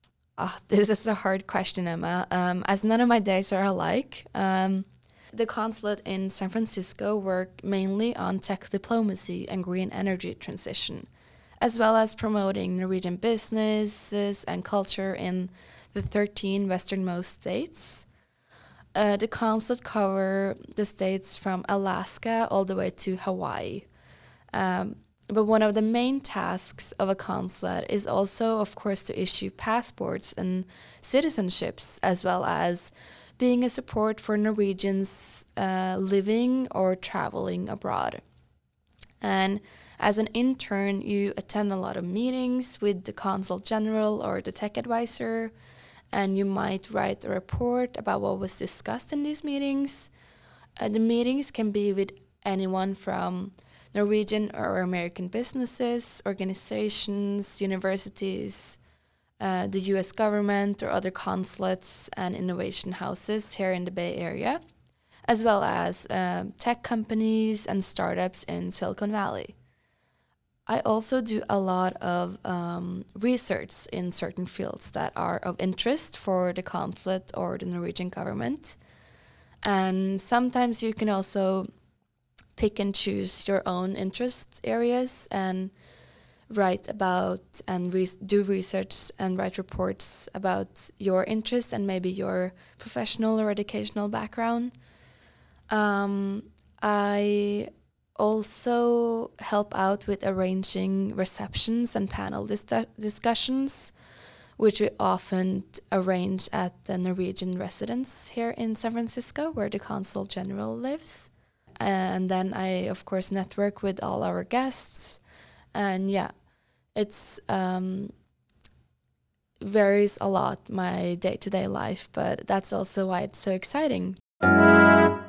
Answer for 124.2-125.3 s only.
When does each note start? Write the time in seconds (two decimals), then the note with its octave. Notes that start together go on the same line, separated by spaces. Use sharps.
124.43 F#2 G#3 E4 F6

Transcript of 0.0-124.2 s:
Oh, this is a hard question, Emma. Um, as none of my days are alike. Um, the consulate in San Francisco work mainly on tech diplomacy and green energy transition, as well as promoting Norwegian businesses and culture in the 13 westernmost states. Uh, the consulate cover the states from Alaska all the way to Hawaii. Um, but one of the main tasks of a consulate is also, of course, to issue passports and citizenships, as well as being a support for Norwegians uh, living or traveling abroad. And as an intern, you attend a lot of meetings with the consul general or the tech advisor, and you might write a report about what was discussed in these meetings. Uh, the meetings can be with anyone from Norwegian or American businesses, organizations, universities, uh, the US government, or other consulates and innovation houses here in the Bay Area, as well as um, tech companies and startups in Silicon Valley. I also do a lot of um, research in certain fields that are of interest for the consulate or the Norwegian government. And sometimes you can also pick and choose your own interest areas and write about and re do research and write reports about your interest and maybe your professional or educational background. Um, I also help out with arranging receptions and panel dis discussions, which we often arrange at the Norwegian residence here in San Francisco, where the consul general lives and then I of course network with all our guests, and yeah, it's um, varies a lot my day to day life, but that's also why it's so exciting